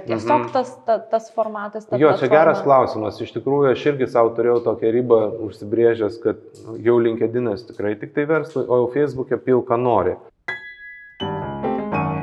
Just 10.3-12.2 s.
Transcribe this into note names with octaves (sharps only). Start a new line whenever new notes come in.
G#6 B6
G#1 G2 F#7
C#2
A3 C4 G4
G#3
G#1 F#2 C#6 D#7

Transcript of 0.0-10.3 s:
ar tiesiog Mhm. tas, ta, tas formatas, ta Jo, čia platforma? geras klausimas. Iš tikrųjų, aš irgi savo turėjau tokią ribą užsibrėžęs, kad jau LinkedInas tikrai tik tai verslui, o jau Facebook'e pilka nori.